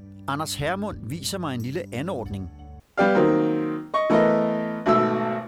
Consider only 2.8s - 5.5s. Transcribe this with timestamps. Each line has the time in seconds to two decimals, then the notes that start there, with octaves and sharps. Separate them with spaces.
2.97 G3 B3 G4 D5 F5
3.15 D#3 F#3 A#3 C4
3.94 D#5 C#6
4.10 E3 A3 B3 A#4 D#5
4.86 G#1 B2 A3 E5 E6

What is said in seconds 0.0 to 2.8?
Anders Hermund viser mig en lille anordning,